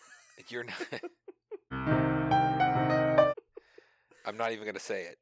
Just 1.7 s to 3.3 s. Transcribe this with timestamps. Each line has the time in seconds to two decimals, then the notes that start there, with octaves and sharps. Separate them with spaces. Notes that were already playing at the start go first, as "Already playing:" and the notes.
Already playing: C2
1.87 C3 D#3
2.30 C2 G5
2.60 F#5
2.75 C3 D#3
2.90 D#5
3.18 D5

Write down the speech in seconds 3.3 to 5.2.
I'm not even going to say it.